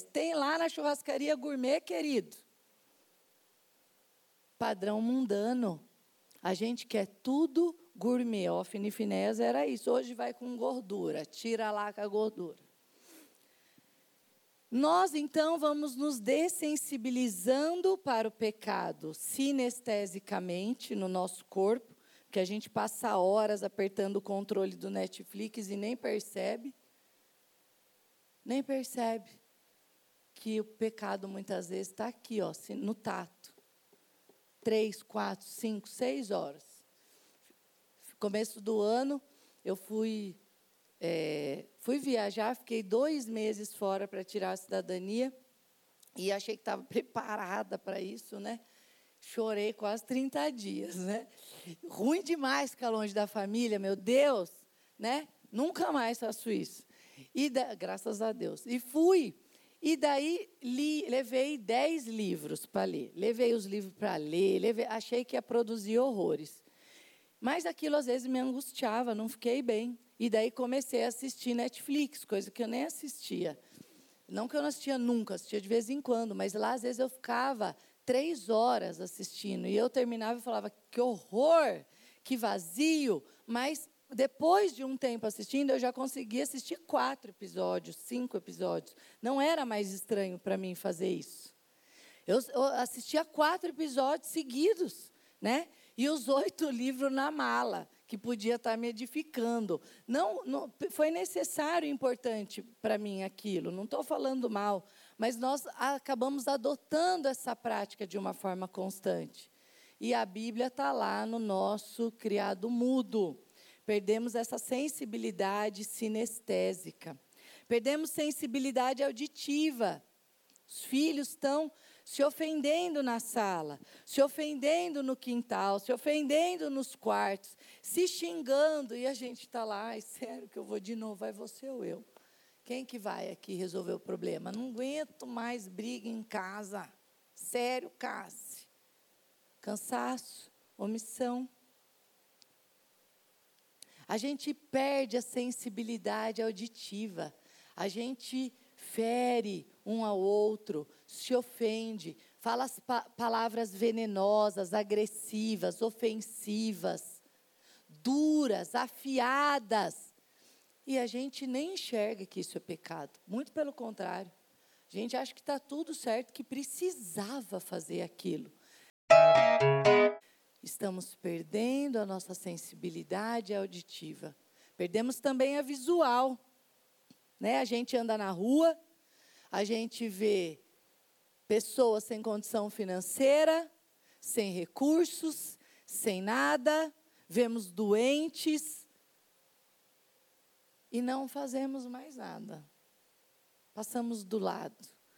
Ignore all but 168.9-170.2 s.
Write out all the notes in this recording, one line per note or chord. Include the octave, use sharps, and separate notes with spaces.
D#3 E5 G#5
A#3 D#4
C#3
G#3 B3